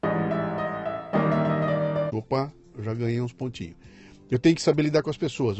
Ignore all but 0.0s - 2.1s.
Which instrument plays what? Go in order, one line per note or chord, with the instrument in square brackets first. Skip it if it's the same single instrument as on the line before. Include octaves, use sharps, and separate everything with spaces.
[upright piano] A1 G#2 E3 G3 D#5
E5
D#5
E5
A1 G2 D#3 G3 A#3 D#5
E5
E5
D#5
D#5
D5
D5